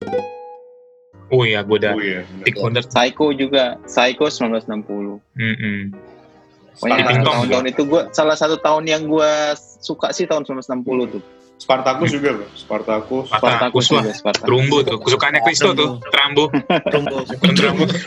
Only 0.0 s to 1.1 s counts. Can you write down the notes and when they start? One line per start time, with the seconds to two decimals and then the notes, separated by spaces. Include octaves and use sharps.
0.01 A#4
0.07 G5
0.12 B4
0.18 G#5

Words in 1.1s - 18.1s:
Oh iya, gue udah oh, iya. Psycho juga. Psycho 1960. Mm -hmm. Pokoknya tahun-tahun itu gue salah satu tahun yang gue suka sih tahun 1960 tuh. Spartacus juga bro, Spartacus. Spartacus lah, Trumbo tuh, kesukaannya Kristo tuh, Trambo. Trumbo. Trambo.